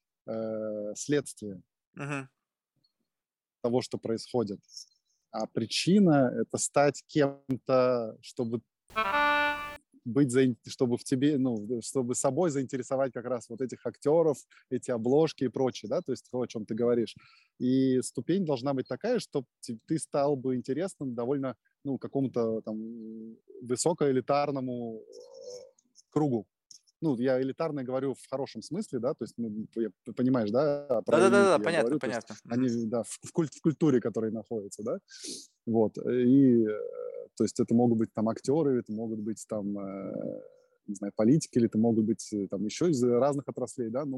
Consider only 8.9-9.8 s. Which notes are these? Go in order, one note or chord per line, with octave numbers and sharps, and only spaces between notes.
A3
G3
D4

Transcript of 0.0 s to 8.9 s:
э, следствие uh-huh. того, что происходит. А причина— это стать кем-то, чтобы